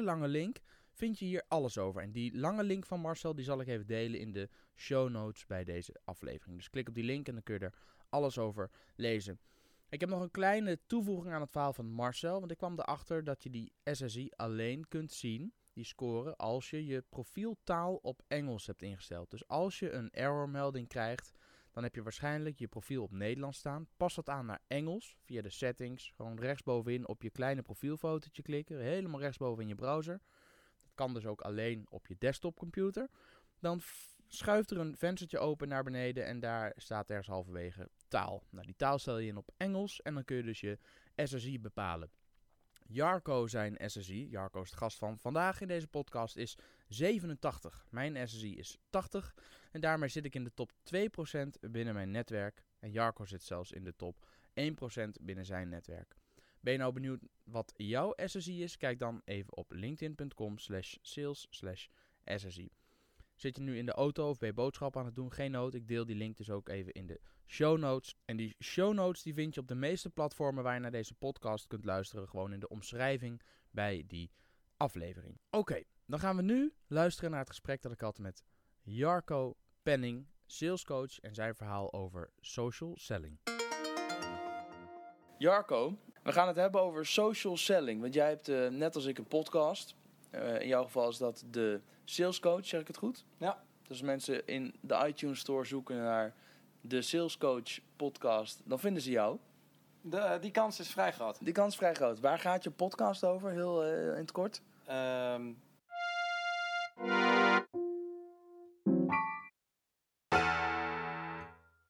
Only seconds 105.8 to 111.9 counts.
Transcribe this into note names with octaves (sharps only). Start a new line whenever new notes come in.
F5
G3 B3 F4 A#4 B4 F5
F4
E3 F#3 C4
A5 C#6 D6 B6 D7
E2 A4 F#5 F6 D#7